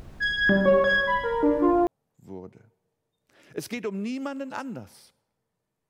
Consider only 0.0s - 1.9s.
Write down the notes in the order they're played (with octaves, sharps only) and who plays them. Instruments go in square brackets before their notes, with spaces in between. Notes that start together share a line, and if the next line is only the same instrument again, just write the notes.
[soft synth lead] G#6
G3
C#5
G#6
B5
A#4
D4
F4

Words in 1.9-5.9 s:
wurde. Es geht um niemanden anders.